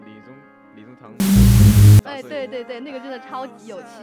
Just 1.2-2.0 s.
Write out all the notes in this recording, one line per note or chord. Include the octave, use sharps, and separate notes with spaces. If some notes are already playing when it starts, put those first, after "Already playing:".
Already playing: G3
A#1
G#2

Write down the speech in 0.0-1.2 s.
李宗李宗堂。